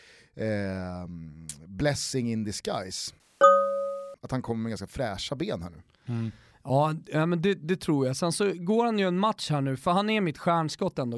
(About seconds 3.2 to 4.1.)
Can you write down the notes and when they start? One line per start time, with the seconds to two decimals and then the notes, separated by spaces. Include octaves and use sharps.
3.41 C#5 D#6